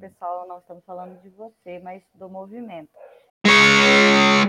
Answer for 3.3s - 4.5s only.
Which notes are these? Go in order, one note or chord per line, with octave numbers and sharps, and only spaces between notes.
G#3 C#5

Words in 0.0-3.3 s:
pessoal, não estamos falando de você, mas do movimento.